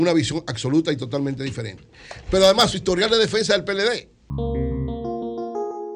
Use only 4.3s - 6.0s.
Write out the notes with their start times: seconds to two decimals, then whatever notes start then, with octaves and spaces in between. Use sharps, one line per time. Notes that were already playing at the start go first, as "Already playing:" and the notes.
Already playing: C#2
4.38 A#3
4.55 C3
4.71 C#2
4.88 A#3
5.05 F4
5.22 A#3
5.38 F4
5.55 G#4
5.71 G#4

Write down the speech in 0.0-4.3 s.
una visión absoluta y totalmente diferente. Pero además su historial de defensa del PLD.